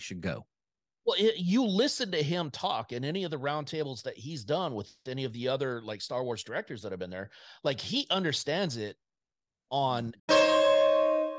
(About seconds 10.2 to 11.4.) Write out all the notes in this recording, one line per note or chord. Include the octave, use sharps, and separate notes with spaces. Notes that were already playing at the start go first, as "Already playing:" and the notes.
D#4 C5 C#5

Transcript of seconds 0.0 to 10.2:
should go. Well, it, you listen to him talk in any of the roundtables that he's done with any of the other like Star Wars directors that have been there. Like he understands it on